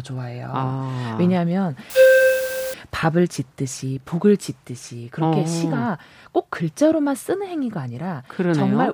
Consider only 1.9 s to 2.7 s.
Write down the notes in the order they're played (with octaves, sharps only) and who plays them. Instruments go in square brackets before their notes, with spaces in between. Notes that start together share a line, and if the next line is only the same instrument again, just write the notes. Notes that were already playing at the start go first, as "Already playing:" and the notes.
[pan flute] C5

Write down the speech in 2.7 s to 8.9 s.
밥을 짓듯이 북을 짓듯이 그렇게 어. 시가 꼭 글자로만 쓰는 행위가 아니라 그러네요. 정말